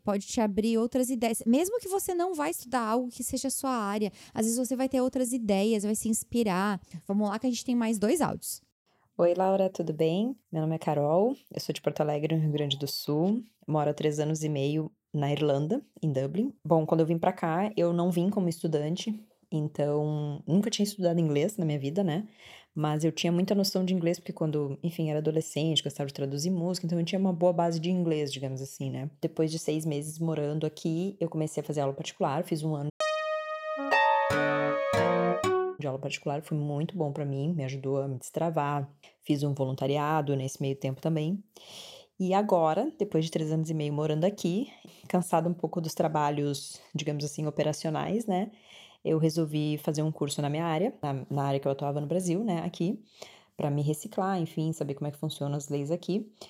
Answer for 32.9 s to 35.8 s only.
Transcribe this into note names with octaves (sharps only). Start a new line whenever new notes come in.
D#5
C#4
C#5 A5 A#5
D3 B3
F3 A#3
F#4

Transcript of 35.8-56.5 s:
de aula particular, foi muito bom para mim, me ajudou a me destravar. Fiz um voluntariado nesse meio tempo também. E agora, depois de três anos e meio morando aqui, cansado um pouco dos trabalhos, digamos assim, operacionais, né? Eu resolvi fazer um curso na minha área, na, na área que eu atuava no Brasil, né? Aqui para me reciclar, enfim, saber como é que funcionam as leis aqui.